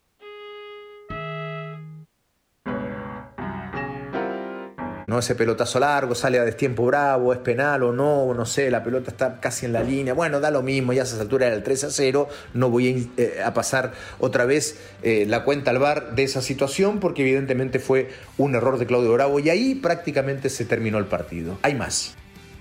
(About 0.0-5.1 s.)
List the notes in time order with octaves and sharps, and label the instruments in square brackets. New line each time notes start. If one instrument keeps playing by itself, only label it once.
[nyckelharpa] G#4
[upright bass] D#3 [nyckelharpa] G#4 [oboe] E5
[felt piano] G1 C#2 B2 B4 C#5
C2 F#2
B1 C#3 C#4 G#5 A#6 E7
G3 C4 E4 F4 A#4 F#5
G1 E2